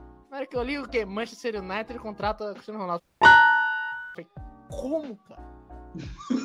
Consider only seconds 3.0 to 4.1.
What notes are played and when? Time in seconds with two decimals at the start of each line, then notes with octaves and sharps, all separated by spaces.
3.22 A5 A#5 F#6